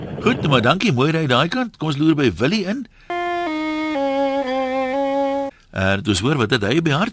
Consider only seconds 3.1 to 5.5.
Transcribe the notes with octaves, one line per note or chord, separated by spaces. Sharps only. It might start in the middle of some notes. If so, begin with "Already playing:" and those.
Already playing: F4
D#4
C#4
C4
C#4